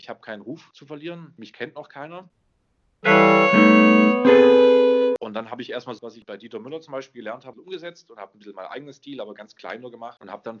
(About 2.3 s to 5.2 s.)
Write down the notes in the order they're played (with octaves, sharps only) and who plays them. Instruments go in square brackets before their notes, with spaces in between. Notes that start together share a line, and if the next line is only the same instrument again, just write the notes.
[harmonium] E3 G3 A4 [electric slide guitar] B4 E5 F5 [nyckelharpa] C#5
[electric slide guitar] G3 A3 D#4 [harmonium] B3
[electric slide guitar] C4 G#4 A4 [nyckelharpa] B4